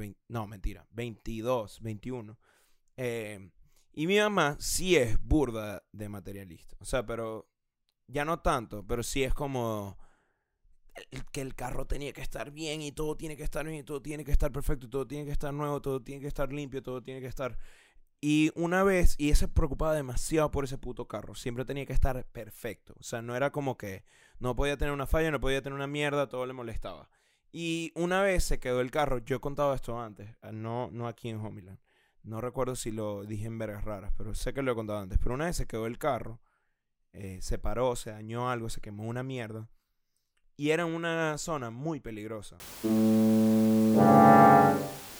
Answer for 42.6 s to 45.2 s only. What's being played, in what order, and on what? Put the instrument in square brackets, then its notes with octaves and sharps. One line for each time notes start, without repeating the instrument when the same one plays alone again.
[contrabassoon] A2
[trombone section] D2 G2 C#3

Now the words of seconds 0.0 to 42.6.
20 no, mentira. 22, 21. Eh, y mi mamá sí es burda de materialista. O sea, pero ya no tanto, pero sí es como que el carro tenía que estar bien y todo tiene que estar bien y todo tiene que estar perfecto, y todo tiene que estar nuevo, todo tiene que estar limpio, todo tiene que estar... Y una vez, y ella se preocupaba demasiado por ese puto carro, siempre tenía que estar perfecto. O sea, no era como que no podía tener una falla, no podía tener una mierda, todo le molestaba. Y una vez se quedó el carro, yo he contado esto antes, no, no aquí en Homeland. No recuerdo si lo dije en vergas raras, pero sé que lo he contado antes. Pero una vez se quedó el carro, eh, se paró, se dañó algo, se quemó una mierda. Y era una zona muy peligrosa.